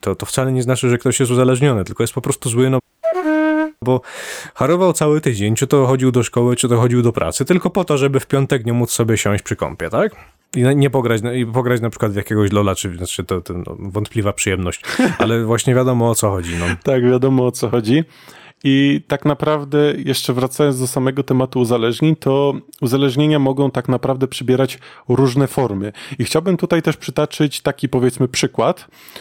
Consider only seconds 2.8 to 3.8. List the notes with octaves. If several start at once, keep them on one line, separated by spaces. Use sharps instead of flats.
E5
F#4
D#4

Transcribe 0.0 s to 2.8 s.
To, to wcale nie znaczy, że ktoś jest uzależniony, tylko jest po prostu zły, no